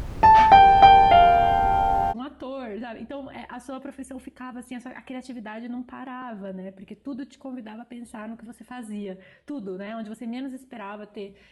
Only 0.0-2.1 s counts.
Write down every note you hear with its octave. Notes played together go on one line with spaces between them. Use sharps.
A5
G5
G5
F5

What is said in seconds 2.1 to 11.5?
um ator, sabe? Então, é, a sua profissão ficava assim, a, sua, a criatividade não parava, né? Porque tudo te convidava a pensar no que você fazia. Tudo, né? Onde você menos esperava ter